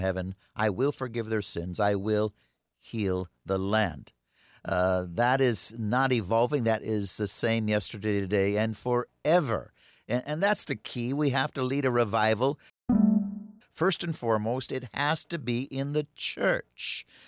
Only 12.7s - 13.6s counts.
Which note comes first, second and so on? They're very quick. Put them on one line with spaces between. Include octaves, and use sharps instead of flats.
B3 G3 A3